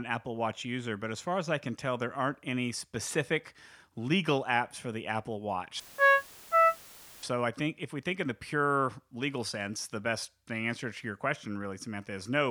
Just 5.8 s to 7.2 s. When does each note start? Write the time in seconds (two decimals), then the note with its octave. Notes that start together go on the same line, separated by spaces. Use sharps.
5.99 C#5
6.53 E5